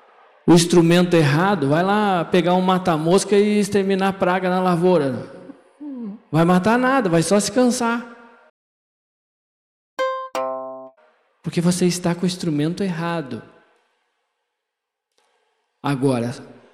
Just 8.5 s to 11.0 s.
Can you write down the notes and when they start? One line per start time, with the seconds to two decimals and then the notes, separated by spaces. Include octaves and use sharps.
9.99 C5
10.35 C3